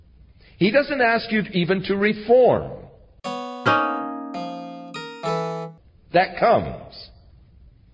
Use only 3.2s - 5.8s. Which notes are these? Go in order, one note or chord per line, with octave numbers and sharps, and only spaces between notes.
B3 C#5
A#3 C#4 D#4
F3
A#4 D#6
E3 A4 B4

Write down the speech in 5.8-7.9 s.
That comes.